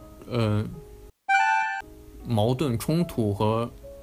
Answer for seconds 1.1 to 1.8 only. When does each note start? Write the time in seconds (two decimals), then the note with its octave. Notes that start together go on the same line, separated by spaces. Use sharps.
1.29 G5
1.34 F#6
1.39 A5